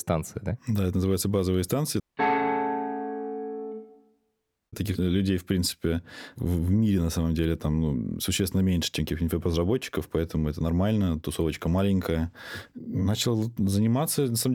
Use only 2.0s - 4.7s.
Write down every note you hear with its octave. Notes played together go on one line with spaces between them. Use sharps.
A3 C#4 G#4 A4 F#5 A5